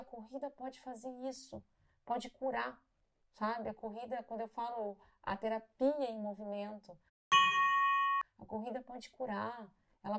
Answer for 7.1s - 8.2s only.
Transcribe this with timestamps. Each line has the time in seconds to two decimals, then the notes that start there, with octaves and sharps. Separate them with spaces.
7.32 C#6 A#6 D#7 F#7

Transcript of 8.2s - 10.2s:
a corrida pode curar, ela